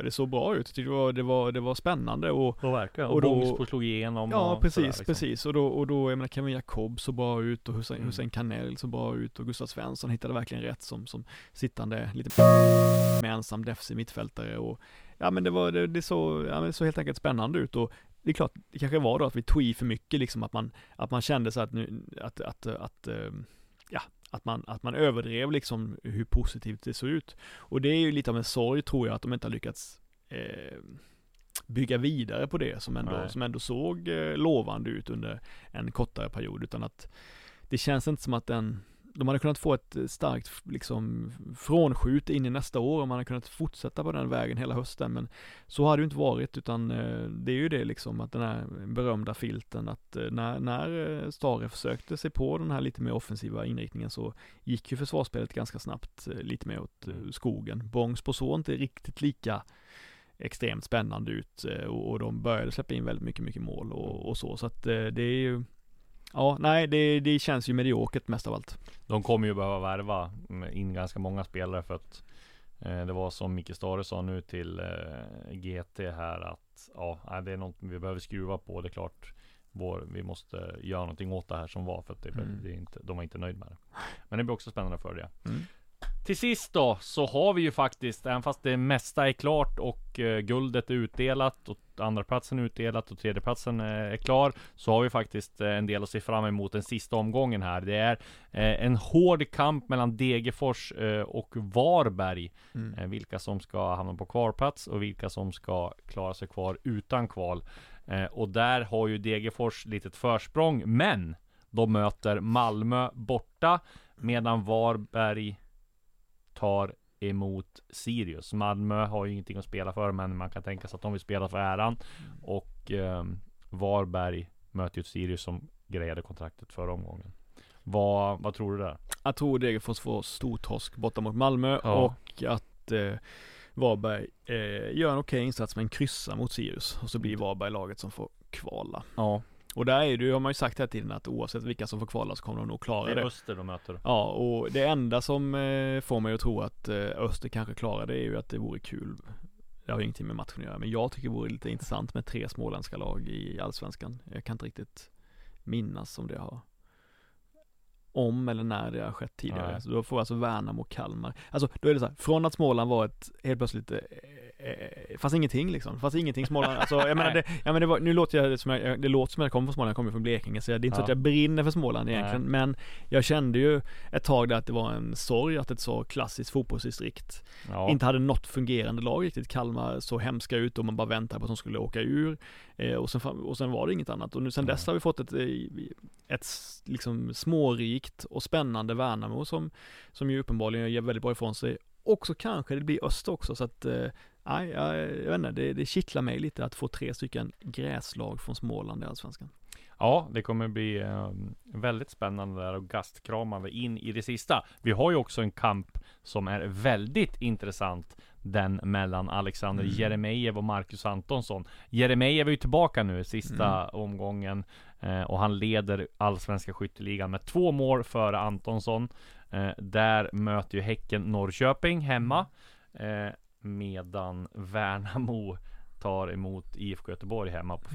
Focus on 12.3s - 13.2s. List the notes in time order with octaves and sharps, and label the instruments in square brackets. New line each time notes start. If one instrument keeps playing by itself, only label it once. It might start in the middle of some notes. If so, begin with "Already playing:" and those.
[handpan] A#2 F3 C#5 D#5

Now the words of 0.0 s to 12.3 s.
Det såg bra ut. Det var, det var, det var spännande och... Och verkligen. Och, och då, slog igenom. Ja, precis, sådär, liksom. precis. Och då, och då, jag menar Kevin Jacob såg bra ut och Hussein, mm. Hussein Kanell såg bra ut och Gustav Svensson hittade verkligen rätt som, som sittande, lite